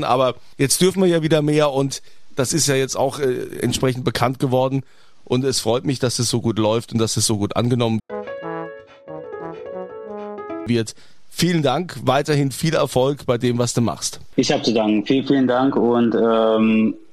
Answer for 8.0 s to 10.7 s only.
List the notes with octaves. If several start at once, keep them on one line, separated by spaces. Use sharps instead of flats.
G#3 B4
C#5
E3 A4
D#3 C#5
B4
A4
G#4
E3 F#4
A4
B4
C#5
F#3 B4
A4
G#3
G#4
E4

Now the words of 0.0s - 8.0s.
Aber jetzt dürfen wir ja wieder mehr und das ist ja jetzt auch äh, entsprechend bekannt geworden. Und es freut mich, dass es so gut läuft und dass es so gut angenommen